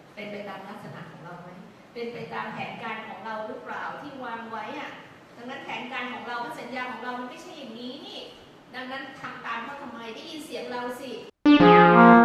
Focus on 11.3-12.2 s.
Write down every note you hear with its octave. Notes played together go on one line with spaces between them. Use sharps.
D4
F3 G#4
A#3